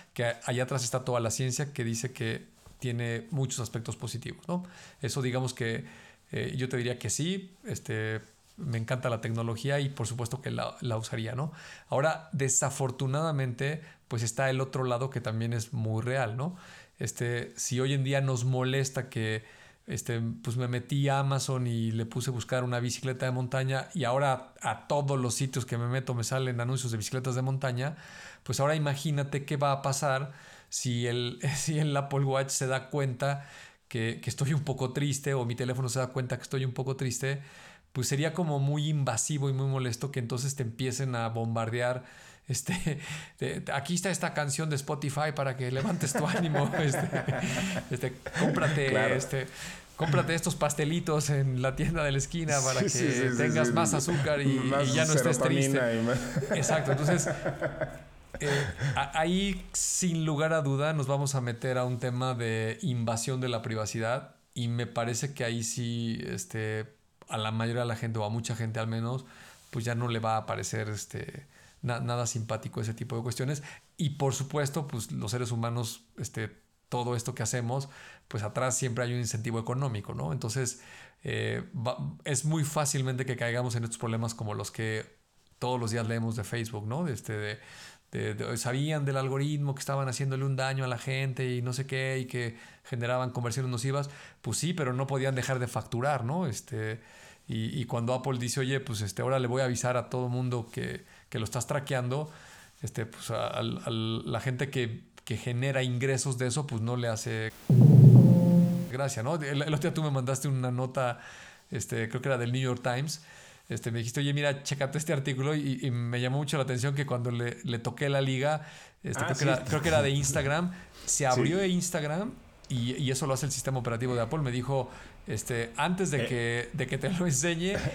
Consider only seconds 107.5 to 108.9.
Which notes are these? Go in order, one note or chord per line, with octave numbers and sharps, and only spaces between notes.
B2
D3
B2
B2
F3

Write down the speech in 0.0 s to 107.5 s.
que allá atrás está toda la ciencia que dice que tiene muchos aspectos positivos. ¿no? Eso digamos que eh, yo te diría que sí, este, me encanta la tecnología y por supuesto que la, usaría, ¿no? Ahora, desafortunadamente, pues está el otro lado que también es muy real, ¿no? Este, si hoy en día nos molesta que este, pues me metí a Amazon y le puse a buscar una bicicleta de montaña y ahora a todos los sitios que me meto me salen anuncios de bicicletas de montaña, pues ahora imagínate qué va a pasar si el, si el Apple Watch se da cuenta que, que estoy un poco triste o mi teléfono se da cuenta que estoy un poco triste, pues sería como muy invasivo y muy molesto que entonces te empiecen a bombardear este, aquí está esta canción de Spotify para que levantes tu ánimo, este, este, cómprate, este, cómprate estos pastelitos en la tienda de la esquina para que tengas más azúcar y, ya no estés triste. Exacto, entonces eh, ahí sin lugar a duda nos vamos a meter a un tema de invasión de la privacidad y me parece que ahí sí, este, a la mayoría de la gente o a mucha gente al menos, pues ya no le va a parecer este nada simpático ese tipo de cuestiones. Y por supuesto, pues los seres humanos, este, todo esto que hacemos, pues atrás siempre hay un incentivo económico, ¿no? Entonces, eh, es muy fácilmente que caigamos en estos problemas como los que todos los días leemos de Facebook, ¿no? Este, de, sabían del algoritmo que estaban haciéndole un daño a la gente y no sé qué, y que generaban conversiones nocivas. Pues sí, pero no podían dejar de facturar, ¿no? Este, y, cuando Apple dice, oye, pues este, ahora le voy a avisar a todo mundo que, que lo estás traqueando, este, pues a, la gente que, que, genera ingresos de eso, pues no le hace